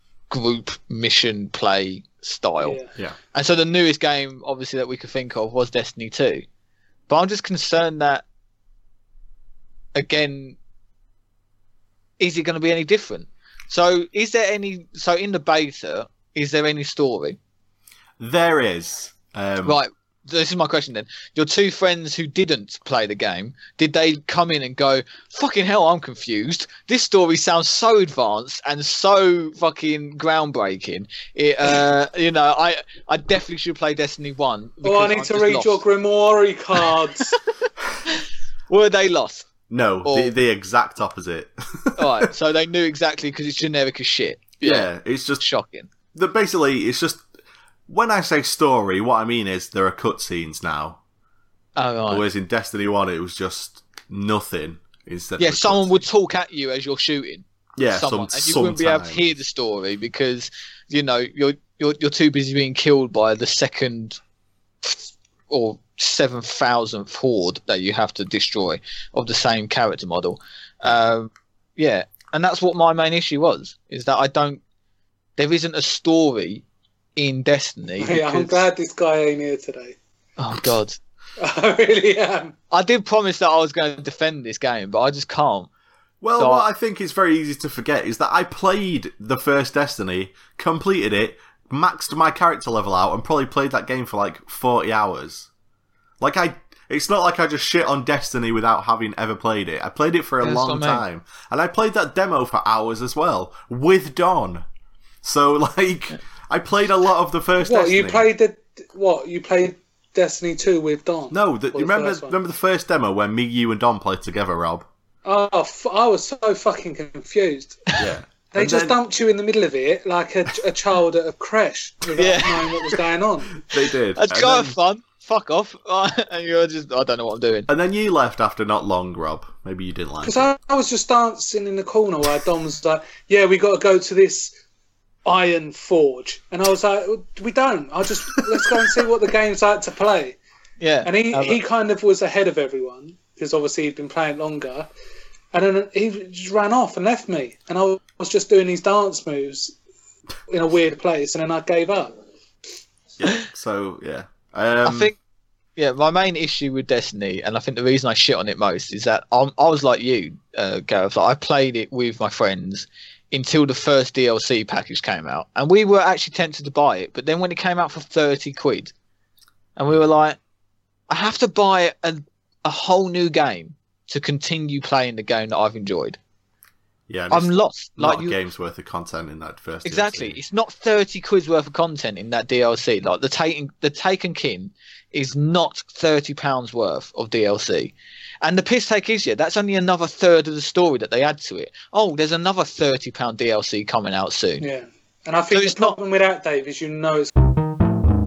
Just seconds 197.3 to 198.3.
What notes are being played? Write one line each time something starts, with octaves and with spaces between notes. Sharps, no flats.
B1 C3
D#3
A2 F3
D#2 G#2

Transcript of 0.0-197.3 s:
group mission play style. Yeah. Yeah. And so the newest game, obviously, that we could think of was Destiny 2. But I'm just concerned that, again, is it going to be any different? So, is there any? So, in the beta, is there any story? There is. Um, Right. This is my question then. Your two friends who didn't play the game, did they come in and go, fucking hell, I'm confused. This story sounds so advanced and so fucking groundbreaking. It, uh, you know, I I definitely should play Destiny 1. Oh, I need I'm to read lost. your Grimoire cards. Were they lost? No, Or- the, the exact opposite. Alright, so they knew exactly because it's generic as shit. yeah, it's just Shocking. the basically it's just when I say story, what I mean is there are cutscenes now. Oh, right. Whereas in Destiny One, it was just nothing instead. Yeah, someone cutscene. would talk at you as you're shooting. Yeah, someone, some, and you wouldn't be able to hear the story because you know you're you're you're too busy being killed by the second or seven thousandth horde that you have to destroy of the same character model. Um, yeah, and that's what my main issue was: is that I don't. There isn't a story in Destiny. yeah, I'm glad this guy ain't here today. Oh God. I really am. I did promise that I was going to defend this game, but I just can't. Well, So- what I think is very easy to forget is that I played the first Destiny, completed it, maxed my character level out, and probably played that game for like forty hours. Like I, it's not like I just shit on Destiny without having ever played it. I played it for a That's long what mean. time, and I played that demo for hours as well with Don. So like, I played a lot of the first. What Destiny. you played the what you played Destiny two with Don? No, the, Or the remember remember the first demo when me, you, and Don played together, Rob? Oh, f- I was so fucking confused. Yeah. They And just then- dumped you in the middle of it like a, a child at a crash without Yeah. knowing what was going on. They did. It's And kind then- of fun. Fuck off. and you're just, I don't know what I'm doing. And then you left after not long, Rob. Maybe you didn't like Because. I, I was just dancing in the corner while Dom was like, "Yeah, we got to go to this Iron Forge," and I was like, "We don't. I'll just let's go and see what the game's like to play." Yeah. And he, he kind of was ahead of everyone because obviously he'd been playing longer. And then he just ran off and left me. And I was just doing these dance moves in a weird place, and then I gave up. Yeah. So yeah. Um, I think, yeah, my main issue with Destiny, and I think the reason I shit on it most is that I'm, I was like you, uh, Gareth. Like I played it with my friends until the first DLC package came out, and we were actually tempted to buy it. But then when it came out for thirty quid, and we were like, I have to buy a, a whole new game to continue playing the game that I've enjoyed. yeah. I'm lost. Like a you, game's worth of content in that first. Exactly. DLC. It's not thirty quid's worth of content in that DLC. Like the Taken the Taken King is not thirty pounds worth of DLC. And the piss take is yeah, that's only another third of the story that they add to it. Oh, there's another thirty pound DLC coming out soon. Yeah. And I think So the it's not- problem with that, Dave, is you know it's